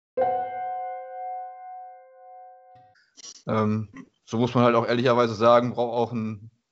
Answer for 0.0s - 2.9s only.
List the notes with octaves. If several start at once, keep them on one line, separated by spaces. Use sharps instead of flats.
C5 F#5